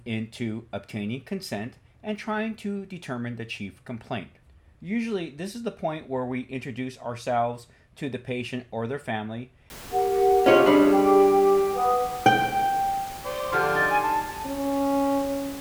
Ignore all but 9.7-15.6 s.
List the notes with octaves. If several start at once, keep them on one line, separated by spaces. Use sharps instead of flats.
G4 A#4 F#5
C#4 F4 G4 G#4 C#5 D#5
G3 D4
G4 G5 D6
B4 F#5 D#6
G5
C5 D5
D3 F3 G4 D5 C6 F6
D#4 A6
G#5
A5
C#4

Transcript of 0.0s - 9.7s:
into obtaining consent and trying to determine the chief complaint. Usually, this is the point where we introduce ourselves to the patient or their family,